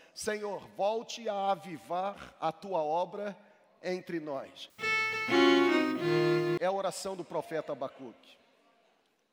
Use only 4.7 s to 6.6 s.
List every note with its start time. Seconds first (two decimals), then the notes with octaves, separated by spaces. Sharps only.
4.81 A4
5.29 C#4 F4 F#4
5.70 C4 D#4
5.99 D#3 F4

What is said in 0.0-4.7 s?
Senhor, volte a avivar a tua obra entre nós.